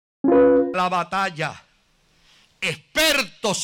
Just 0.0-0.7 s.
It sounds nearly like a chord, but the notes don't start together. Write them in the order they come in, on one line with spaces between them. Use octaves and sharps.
C#4 F4 B4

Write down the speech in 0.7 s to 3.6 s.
la batalla, expertos